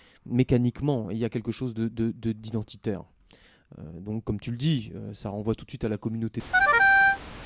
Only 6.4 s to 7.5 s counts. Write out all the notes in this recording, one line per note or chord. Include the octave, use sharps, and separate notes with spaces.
F#5
G5
D5
A#4
G5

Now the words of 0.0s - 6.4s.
mécaniquement, il y a quelque chose de- d'identitaire. Euh, donc, comme tu le dis, euh, ça renvoie tout de suite à la communauté